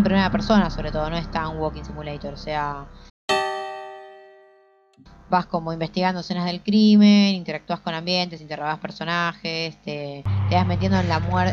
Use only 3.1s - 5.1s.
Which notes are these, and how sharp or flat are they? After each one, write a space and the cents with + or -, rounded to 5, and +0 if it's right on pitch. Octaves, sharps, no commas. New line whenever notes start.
G4 -20 D#5 +0 A5 +0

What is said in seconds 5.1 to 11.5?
vas como investigando escenas del crimen, interactúas con ambientes, interrogas personajes, te, vas metiendo en la muer